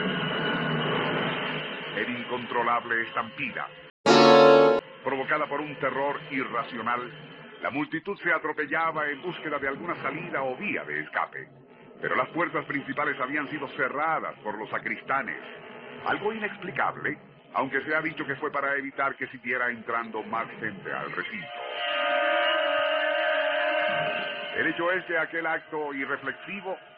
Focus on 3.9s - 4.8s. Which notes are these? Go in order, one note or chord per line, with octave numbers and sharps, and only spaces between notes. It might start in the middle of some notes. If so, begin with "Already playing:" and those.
D3 A#3 C#4 F4 F#4 A4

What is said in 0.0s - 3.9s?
En incontrolable estampida,